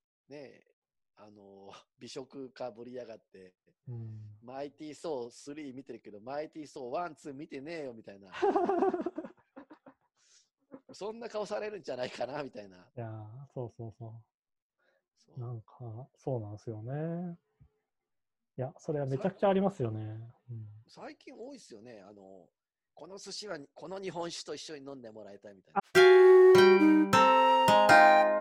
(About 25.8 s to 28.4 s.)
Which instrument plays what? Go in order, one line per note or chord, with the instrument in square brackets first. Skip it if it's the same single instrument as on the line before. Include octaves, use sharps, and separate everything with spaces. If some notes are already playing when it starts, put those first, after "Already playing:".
[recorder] F#4 [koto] G4 F5 G#5
[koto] G3 G5
[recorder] D#4
[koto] C4 A4 [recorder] A#5
[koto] G#3
[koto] D#4 F4 [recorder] G5